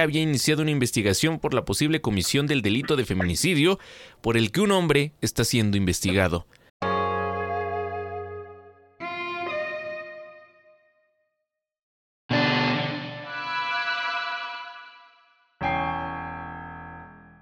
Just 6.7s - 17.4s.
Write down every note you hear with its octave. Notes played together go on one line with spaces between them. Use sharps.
F#2 F3 C#4 G#4 A#4 F5
F4
D#5
B2 D3 D4
F5 B5 D6 E6 F#6 G#6
E1 C#4 G5 G#5 C7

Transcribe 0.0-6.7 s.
había iniciado una investigación por la posible comisión del delito de feminicidio por el que un hombre está siendo investigado.